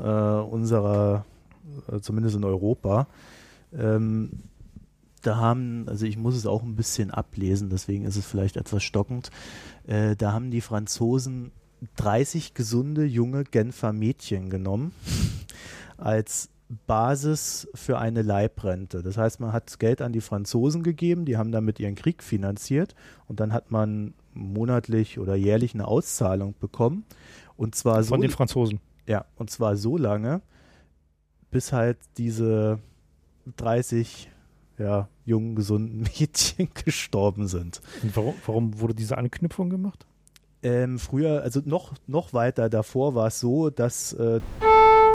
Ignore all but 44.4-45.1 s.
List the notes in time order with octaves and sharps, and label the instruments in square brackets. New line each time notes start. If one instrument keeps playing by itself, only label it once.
[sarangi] A4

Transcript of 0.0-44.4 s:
unserer, äh, zumindest in Europa. Ähm, da haben, also ich muss es auch ein bisschen ablesen, deswegen ist es vielleicht etwas stockend. Äh, da haben die Franzosen 30 gesunde junge Genfer Mädchen genommen als Basis für eine Leibrente. Das heißt, man hat Geld an die Franzosen gegeben, die haben damit ihren Krieg finanziert und dann hat man monatlich oder jährlich eine Auszahlung bekommen. Und zwar so Von den Franzosen. ja, und zwar so lange, bis halt diese 30 ja, jungen, gesunden Mädchen gestorben sind. Und warum, warum wurde diese Anknüpfung gemacht? Ähm, früher, also noch, noch weiter davor war es so, dass, äh,